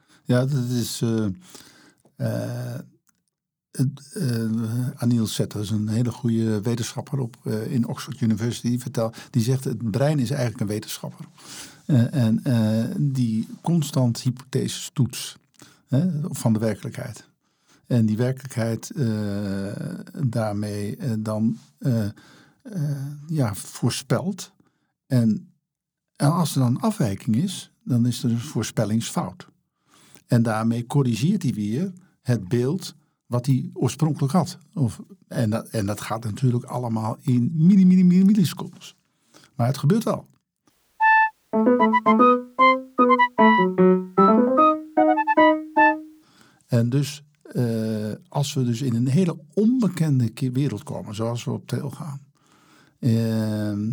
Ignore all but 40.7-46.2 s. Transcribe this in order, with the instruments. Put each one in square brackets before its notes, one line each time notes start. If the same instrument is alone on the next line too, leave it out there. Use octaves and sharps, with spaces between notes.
[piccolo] A5
[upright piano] A3
B3
[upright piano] A3 [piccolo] B5
[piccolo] B5
[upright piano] A3 [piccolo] C6
[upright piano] B3 [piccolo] D#6
[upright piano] C4 [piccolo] C6
[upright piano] B3 [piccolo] D#6
[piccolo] C6
B5
[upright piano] A3 [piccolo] B5
[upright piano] F#3
F#3
[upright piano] G3 [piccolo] E6
[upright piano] A3
B3
C4
[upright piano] D#4 [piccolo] D#6
[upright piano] D#4 [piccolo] F#5
[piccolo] F#5
A5
A5
[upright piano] D#4 [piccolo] B5
[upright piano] D#4 [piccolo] A5